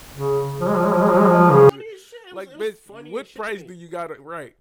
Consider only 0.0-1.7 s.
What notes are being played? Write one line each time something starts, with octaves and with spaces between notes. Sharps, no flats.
C#3
F3
G#3
F3
G#3
F3
G#3
F3
G#3
F3
C#3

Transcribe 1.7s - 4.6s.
funny as shit. It Like, bitch, funny what price do you got it right?